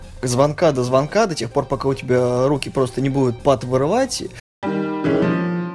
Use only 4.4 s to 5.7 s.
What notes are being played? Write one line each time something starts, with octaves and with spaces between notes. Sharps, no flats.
D#3 G3
D#3 E3 G#3 C#4
F3